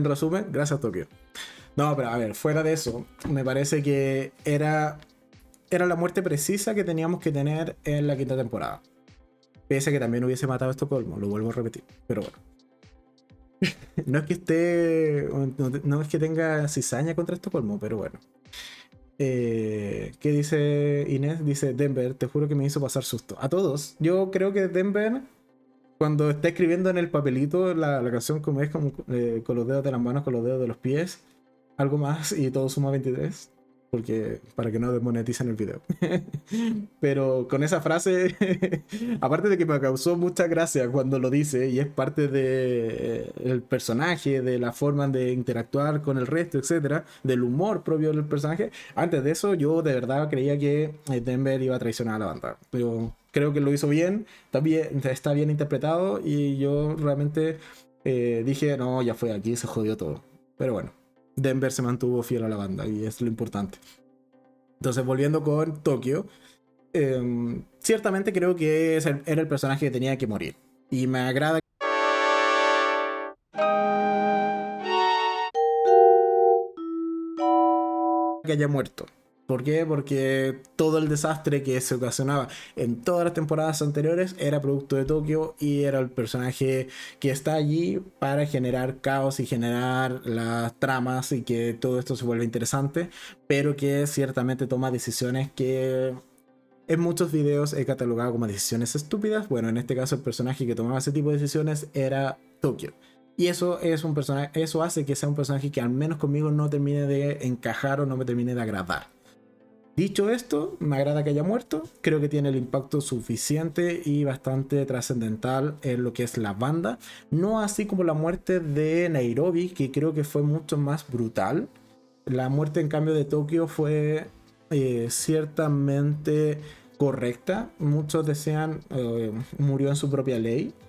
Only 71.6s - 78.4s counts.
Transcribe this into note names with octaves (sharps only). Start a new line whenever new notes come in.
D4 E4 G4 A4 C#5 D5
G#3 D#4 G5 D#6
F#4 A4 A#5
A#4 G5
F#4 G4 A#4 F5 G5
E4
E4 D5 F#5 B5